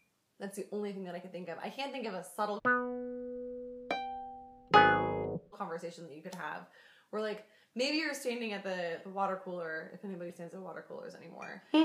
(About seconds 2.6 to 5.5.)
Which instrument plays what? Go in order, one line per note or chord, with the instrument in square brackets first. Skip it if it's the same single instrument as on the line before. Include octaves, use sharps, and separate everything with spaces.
[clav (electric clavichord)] B3
[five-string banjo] G5
[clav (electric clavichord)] G#1 F#3 B3 [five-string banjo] G#4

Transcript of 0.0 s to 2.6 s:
that's the only thing that i can think of i can't think of a subtle